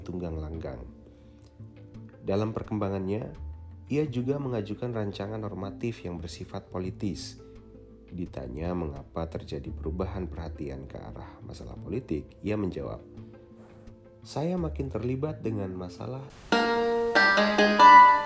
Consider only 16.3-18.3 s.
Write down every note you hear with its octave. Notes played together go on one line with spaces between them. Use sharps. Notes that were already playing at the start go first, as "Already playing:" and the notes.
A#3 A#4
G3 G4
G#3 G#4
G#3 G#4
D4 D5 B5